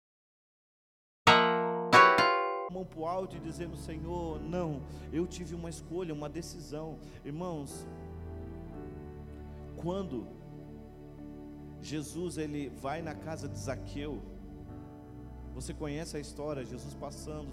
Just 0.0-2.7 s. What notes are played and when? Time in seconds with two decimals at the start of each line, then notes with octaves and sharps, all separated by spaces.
1.27 F3 A#3 D#5 E5 F#5 A#5
1.93 E4 F#4 G4 B4 C#5
2.18 F4